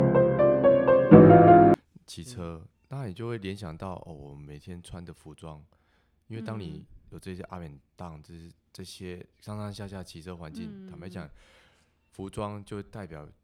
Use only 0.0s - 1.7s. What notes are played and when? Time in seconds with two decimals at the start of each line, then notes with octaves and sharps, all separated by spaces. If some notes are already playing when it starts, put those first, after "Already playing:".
Already playing: C#2 C3 F3 G#3 C5
0.15 C5
0.39 D5
0.64 C#5
0.88 C5
1.11 A1 G#2 E3 F#4
1.30 F4
1.47 F4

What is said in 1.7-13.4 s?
骑车，嗯、那你就会联想到哦，我每天穿的服装，因为当你有这些 up and down，就是这些上上下下骑车环境，嗯、坦白讲，服装就代表。